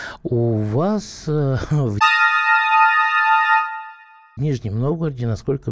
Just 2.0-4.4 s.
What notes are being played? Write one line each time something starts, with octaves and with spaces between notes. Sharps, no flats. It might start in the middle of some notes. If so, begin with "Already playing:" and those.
A5 D#6 F6 A#6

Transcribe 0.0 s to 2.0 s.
у вас нас э, в